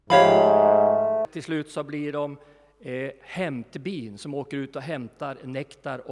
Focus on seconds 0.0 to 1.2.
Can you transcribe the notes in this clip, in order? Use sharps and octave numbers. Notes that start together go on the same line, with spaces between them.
G#2 F3 A3 G4 C#5 F5 B5